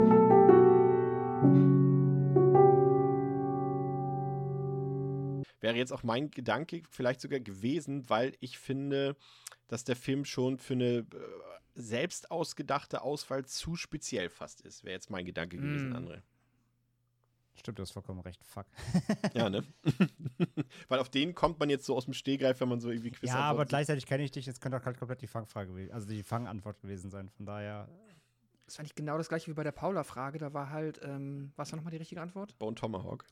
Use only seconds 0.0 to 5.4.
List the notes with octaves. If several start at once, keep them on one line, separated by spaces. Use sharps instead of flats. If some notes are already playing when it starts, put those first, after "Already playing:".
Already playing: B2 F#3 A3 A4
A4
G4
F#4
C#3 F#3 C#4
F#4
G4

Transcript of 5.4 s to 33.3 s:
wäre jetzt auch mein Gedanke vielleicht sogar gewesen, weil ich finde, dass der Film schon für eine äh, selbst ausgedachte Auswahl zu speziell fast ist. Wäre jetzt mein Gedanke gewesen, Mm. André. Stimmt, du hast vollkommen recht. Fuck. Ja, ne? weil auf den kommt man jetzt so aus dem Stehgreif, wenn man so irgendwie Quiz ja, aber gleichzeitig kenne ich dich. Jetzt könnte auch halt komplett die Fangfrage, gewesen- also die Fangantwort gewesen sein. Von daher. Das war nicht genau das gleiche wie bei der Paula-Frage. Da war halt, ähm, was war nochmal die richtige Antwort? Bone Tomahawk.